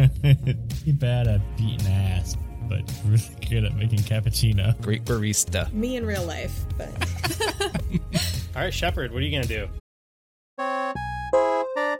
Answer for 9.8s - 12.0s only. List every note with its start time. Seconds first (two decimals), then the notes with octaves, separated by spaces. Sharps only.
10.59 C4 C#5
10.95 B1 G#5
11.33 E4 G#4 C5
11.76 D4 D5 A#5